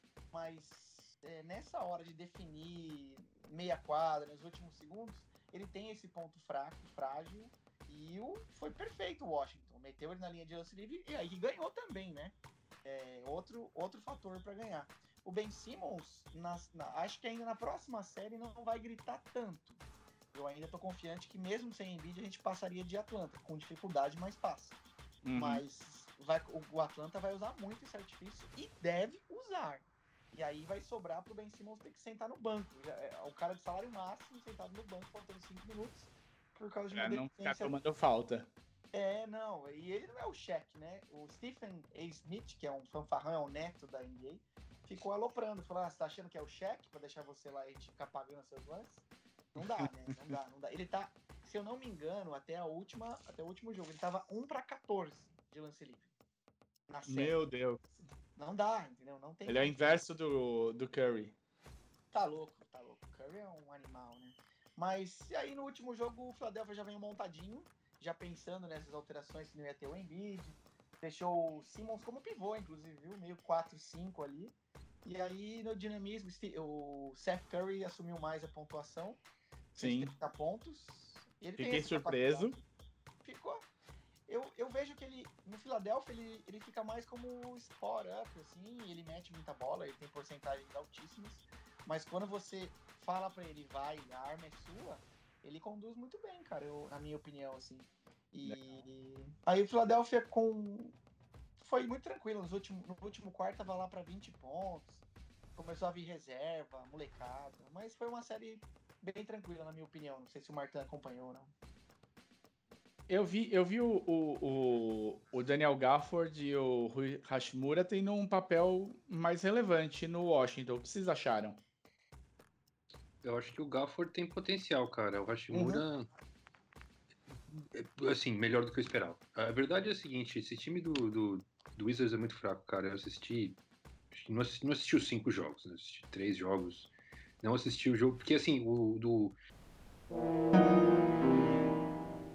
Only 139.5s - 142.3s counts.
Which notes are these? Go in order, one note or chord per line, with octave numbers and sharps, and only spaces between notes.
A#2 E3
F#3 D#4 F4
C3 D#4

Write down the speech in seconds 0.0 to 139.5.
mas é, nessa hora de definir meia quadra, nos últimos segundos, ele tem esse ponto fraco, frágil, e o, foi perfeito o Washington. Meteu ele na linha de lance livre e aí ganhou também, né? É, outro, outro fator para ganhar. O Ben Simmons, na, na, acho que ainda na próxima série não vai gritar tanto. Eu ainda tô confiante que mesmo sem Embiid a gente passaria de Atlanta, com dificuldade, mas passa. Uhum. Mas vai, o, o, Atlanta vai usar muito esse artifício e deve usar. E aí vai sobrar pro Ben Simmons ter que sentar no banco. É, o cara de salário máximo sentado no banco, faltando 5 minutos, por causa de uma não ficar tomando falta. É, não, e ele não é o cheque, né? O Stephen A. Smith, que é um fanfarrão, é o neto da NBA, ficou aloprando, falou: ah, você tá achando que é o cheque pra deixar você lá e ficar pagando seus lances? Não dá, né? Não dá, não dá. Ele tá, se eu não me engano, até a última, até o último jogo, ele tava 1 para 14 de lance livre. Meu Deus. Não dá, entendeu? Não tem. Ele é o inverso do, do Curry. Tá louco, tá louco. Curry é um animal, né? Mas e aí no último jogo o Philadelphia já veio montadinho, já pensando nessas alterações que não ia ter o Embiid. Deixou o Simmons como pivô, inclusive, viu? Meio 4-5 ali. E aí no dinamismo, o Seth Curry assumiu mais a pontuação. Sim. 30 pontos. Ele Fiquei surpreso. Ficou. Eu, eu vejo que ele, no Philadelphia, ele, ele fica mais como spot up, assim, ele mete muita bola, ele tem porcentagens altíssimas, mas quando você fala para ele, vai, a arma é sua, ele conduz muito bem, cara, eu, na minha opinião, assim. E Legal. aí o Philadelphia com foi muito tranquilo. Nos últimos, no último quarto tava lá para 20 pontos. Começou a vir reserva, molecada. Mas foi uma série bem tranquila, na minha opinião. Não sei se o Martin acompanhou ou não. Eu vi, eu vi o, o, o, Daniel Gafford e o Rui Hashimura tendo um papel mais relevante no Washington. O que vocês acharam? Eu acho que o Gafford tem potencial, cara. O Hashimura, uhum. assim, melhor do que eu esperava. A verdade é a seguinte: esse time do, do, do Wizards é muito fraco, cara. Eu assisti. Não assisti, não assisti os cinco jogos, né? assisti três jogos não assisti o jogo, porque assim, o do.